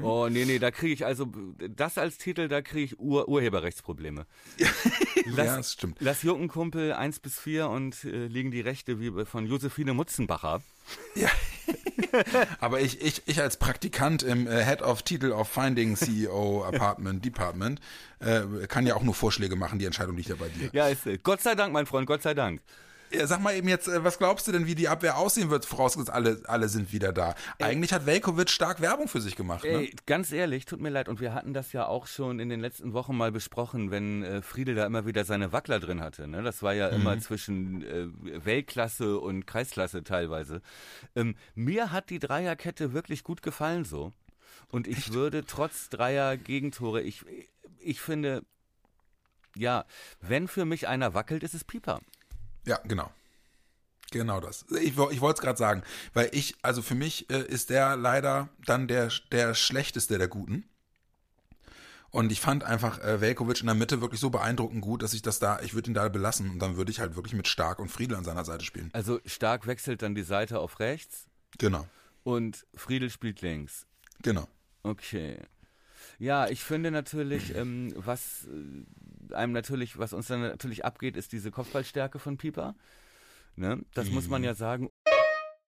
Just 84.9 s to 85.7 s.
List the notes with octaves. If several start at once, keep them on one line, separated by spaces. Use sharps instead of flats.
D#5
C#5
D#5